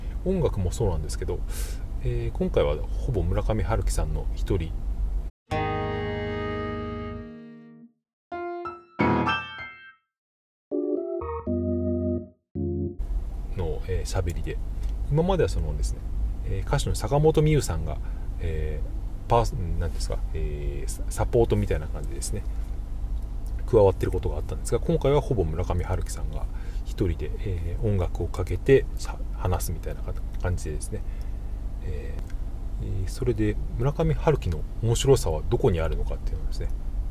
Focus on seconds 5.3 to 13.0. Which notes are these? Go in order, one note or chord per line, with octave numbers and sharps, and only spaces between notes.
G#1 E2 G#2 D#3 A#3 D#4 G#4
F4
E6
D#1 F2 B2 E3 G#3 C#7
A5 D6 E6 G6 E7 G7
C7
D4 F4 F#4 G#4 D5
F4 G4 E5
D#2 A#4 A#5 C#6 D#6
F2 G3 B3 F4 D#5
F2 D#3 G#3 C#4 F4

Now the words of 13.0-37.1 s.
の喋、えー、りで今まではそのですね、え歌手の坂本美優さんが、えパーなんですか、えーサポートみたいな感じでですね加わってることがあったんですが今回はほぼ村上春樹さんが一人で、え音楽をかけて話すみたいな感じでですね、えーそれで村上春樹の面白さはどこにあるのかっていうのですね